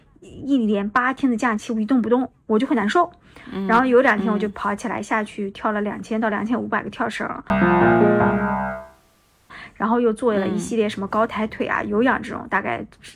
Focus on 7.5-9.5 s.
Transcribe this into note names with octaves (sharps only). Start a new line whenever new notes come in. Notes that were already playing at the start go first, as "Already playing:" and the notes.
Already playing: C2
F3
A#2
G#3
C2